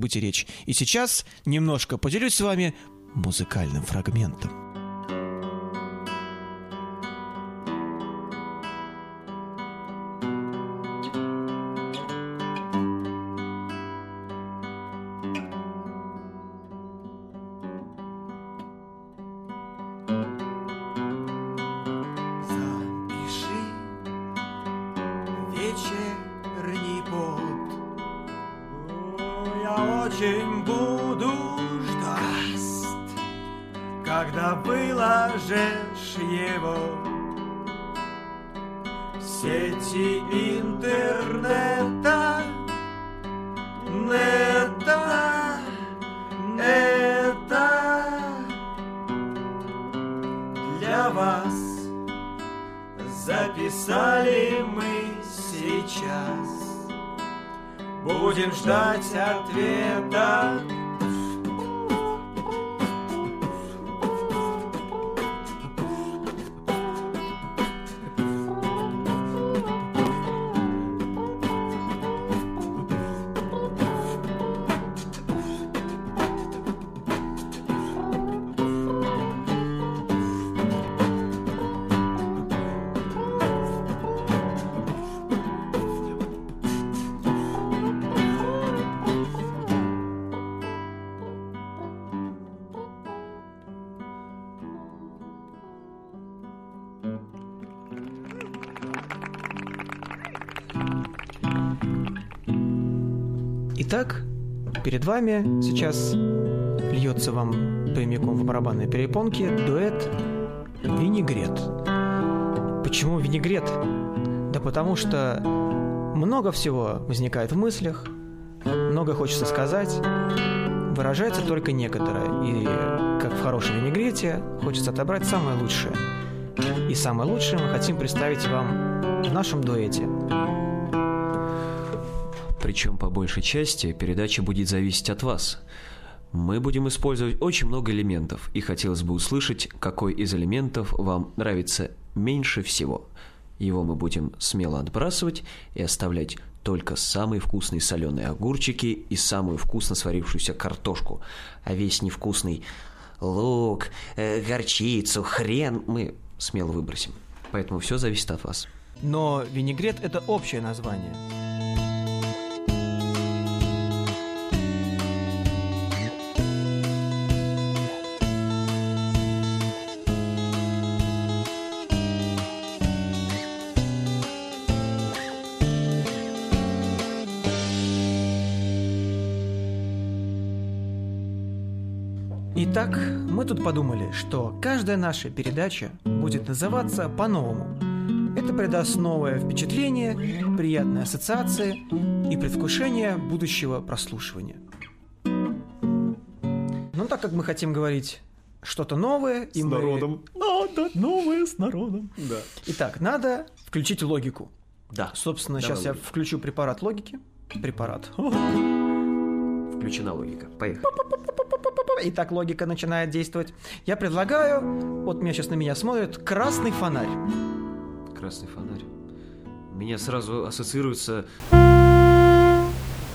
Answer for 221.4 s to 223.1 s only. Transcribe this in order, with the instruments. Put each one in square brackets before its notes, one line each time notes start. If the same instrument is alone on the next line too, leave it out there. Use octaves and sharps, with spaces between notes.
[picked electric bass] C2 [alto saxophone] F4